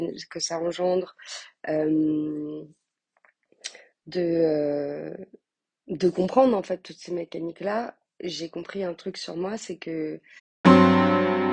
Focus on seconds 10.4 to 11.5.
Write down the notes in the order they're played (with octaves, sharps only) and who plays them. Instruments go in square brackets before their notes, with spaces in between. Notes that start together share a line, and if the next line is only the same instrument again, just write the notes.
[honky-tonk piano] G2 F#3 C4 C6